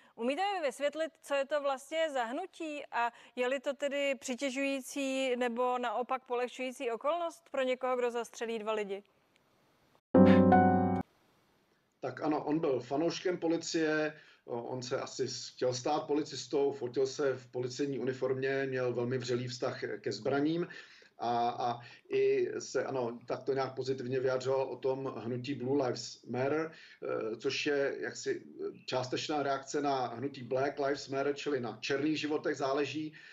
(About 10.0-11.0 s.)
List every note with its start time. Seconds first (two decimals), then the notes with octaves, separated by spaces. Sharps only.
10.14 G2 F#3 C4
10.52 F#5